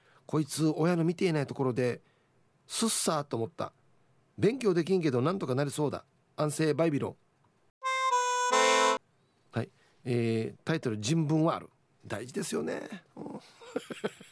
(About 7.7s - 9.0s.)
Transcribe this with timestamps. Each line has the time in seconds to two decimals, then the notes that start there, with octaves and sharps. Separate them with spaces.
7.84 C5
8.11 B4
8.52 A3 C4 B4